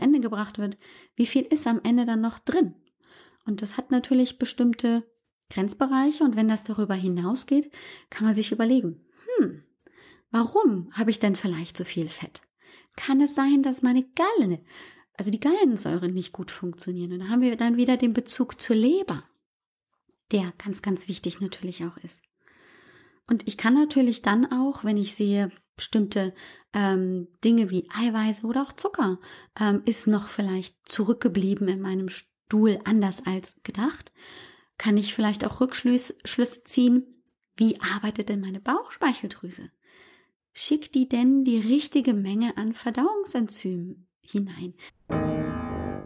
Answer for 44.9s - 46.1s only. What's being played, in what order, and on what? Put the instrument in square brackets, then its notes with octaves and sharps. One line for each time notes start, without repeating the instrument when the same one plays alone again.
[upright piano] D#1 A1 D#5 [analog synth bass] E2 [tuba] D#3
[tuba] G1